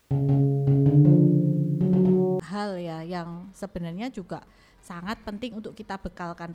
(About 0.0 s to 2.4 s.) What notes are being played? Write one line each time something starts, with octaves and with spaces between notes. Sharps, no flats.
C#3
C#3
C#3
D3
F3
F#3
F#3
F#3